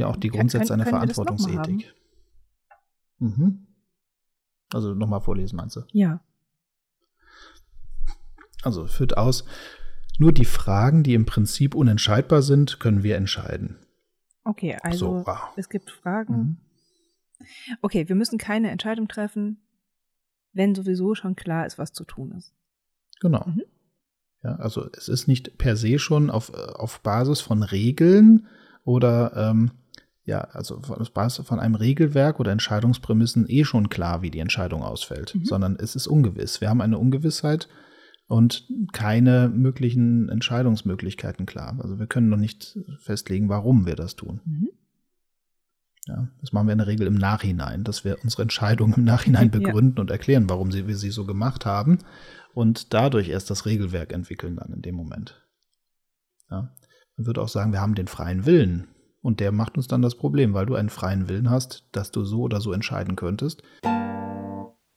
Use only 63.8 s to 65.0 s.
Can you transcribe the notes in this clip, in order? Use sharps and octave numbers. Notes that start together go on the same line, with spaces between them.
G2 A#3 A5